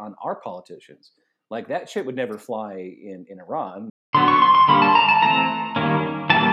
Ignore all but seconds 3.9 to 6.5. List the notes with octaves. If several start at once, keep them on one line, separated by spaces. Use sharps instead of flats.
D3 F#3 B3 C6
C#6
C6
C6
D3 G3 A#3 C#4 B5
A5
A#5
A5
E3 A3 C4 A#5
D#3 G3 A#3 C#4
E3 G3 A#3 C#4 A5